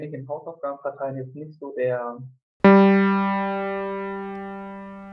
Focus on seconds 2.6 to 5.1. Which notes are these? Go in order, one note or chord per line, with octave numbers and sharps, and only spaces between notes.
G3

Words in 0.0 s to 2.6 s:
ich im Hausaufgabenverteilen jetzt nicht so der